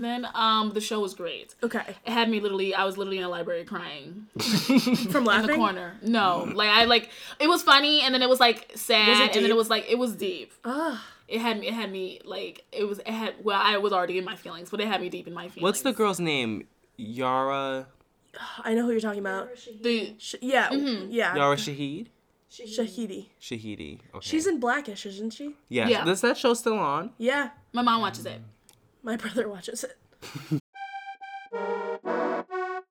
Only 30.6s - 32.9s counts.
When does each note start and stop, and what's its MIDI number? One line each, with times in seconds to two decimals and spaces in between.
30.75 31.14 79
31.22 31.45 79
31.53 31.95 55
31.53 31.95 56
31.53 31.95 70
32.06 32.40 54
32.06 32.40 58
32.06 32.40 59
32.06 32.40 62
32.06 32.40 64
32.06 32.40 66
32.50 32.78 66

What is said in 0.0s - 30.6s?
Then, um, the show was great. Okay. It had me literally. I was literally in a library crying From in the corner. No, like I like it was funny, and then it was like sad, Was and then it was like it was deep. Ah. It had me. It had me like it was. It had. Well, I was already in my feelings, but it had me deep in my feelings. What's the girl's name? Yara I know who you're talking about. The Sh- yeah. Mm-hmm. Yeah. Yara Shahid? Shahidi. Shahidi. Okay. She's in Blackish, isn't she? yeah. Yeah. Is that show still on? Yeah. my mom watches it. My brother watches it.